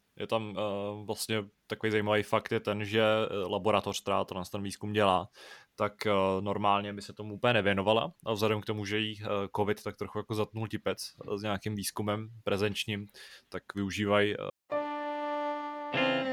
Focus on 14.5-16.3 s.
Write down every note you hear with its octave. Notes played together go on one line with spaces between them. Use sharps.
D4 D5
C#3 E3 C4 F4